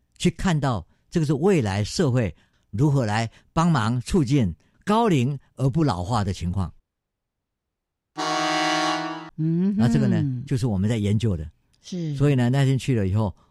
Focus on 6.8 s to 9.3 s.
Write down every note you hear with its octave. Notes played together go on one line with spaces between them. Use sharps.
D#3 E3 F#4